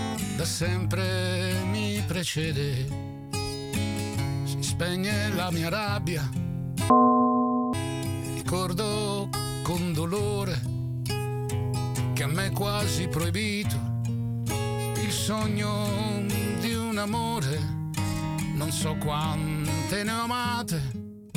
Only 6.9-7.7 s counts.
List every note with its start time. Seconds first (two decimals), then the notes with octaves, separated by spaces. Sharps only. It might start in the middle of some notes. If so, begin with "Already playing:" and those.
Already playing: B3 A4 D#5 F#5 C6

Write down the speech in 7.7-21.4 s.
ricordo con dolore che a me è quasi proibito. Il sogno di un amore non so quante ne ho amate,